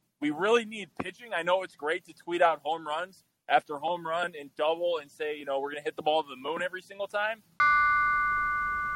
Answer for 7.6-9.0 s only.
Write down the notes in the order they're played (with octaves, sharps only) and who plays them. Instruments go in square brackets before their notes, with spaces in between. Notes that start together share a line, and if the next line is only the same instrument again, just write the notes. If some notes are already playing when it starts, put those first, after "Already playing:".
Already playing: [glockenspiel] D6 F#6 C7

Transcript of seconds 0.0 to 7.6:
we really need pitching. I know it's great to tweet out home runs after home run and double and say, you know, we're going to hit the ball to the moon every single time.